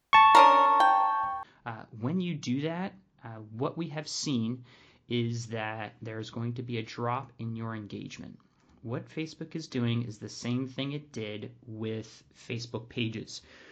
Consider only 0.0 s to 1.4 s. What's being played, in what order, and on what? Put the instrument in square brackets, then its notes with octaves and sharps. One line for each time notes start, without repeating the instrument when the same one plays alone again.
[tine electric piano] A5 C#6
[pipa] C#4 D4 A#4
G5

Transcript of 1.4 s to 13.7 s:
Uh, when you do that, what we have seen is that there's going to be a drop in your engagement what Facebook is doing is the same thing it did with Facebook pages.